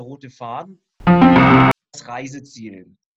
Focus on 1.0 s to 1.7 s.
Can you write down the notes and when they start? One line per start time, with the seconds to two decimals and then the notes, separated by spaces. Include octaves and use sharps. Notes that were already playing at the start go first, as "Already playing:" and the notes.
1.07 F3
1.22 C4
1.36 C2
1.50 C3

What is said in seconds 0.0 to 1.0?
rote Faden,